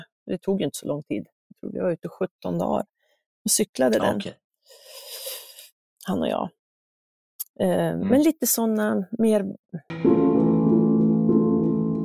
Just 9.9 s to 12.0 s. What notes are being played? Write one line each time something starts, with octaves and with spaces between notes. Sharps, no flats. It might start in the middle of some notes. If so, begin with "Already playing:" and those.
Already playing: E3
A3 C#4 F4
E3
A3 C#4 F4
E3
A3 C#4 F4
E3